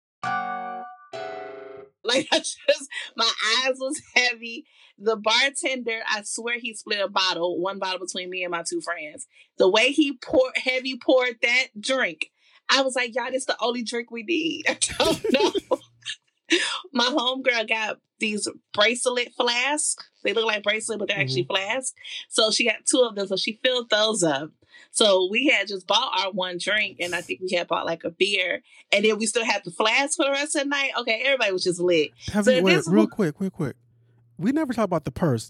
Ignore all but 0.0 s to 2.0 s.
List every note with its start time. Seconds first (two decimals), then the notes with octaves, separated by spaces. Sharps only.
0.23 F#3 A#3 F#5 G5 D6 F#6
1.13 G4 G#4 C5 E5 F#5